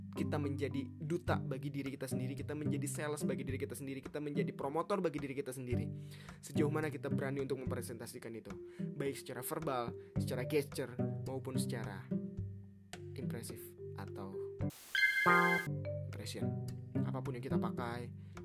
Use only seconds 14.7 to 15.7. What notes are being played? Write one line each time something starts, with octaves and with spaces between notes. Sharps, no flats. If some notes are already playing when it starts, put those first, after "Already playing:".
G6 G#6 C7
F3 G4 A#4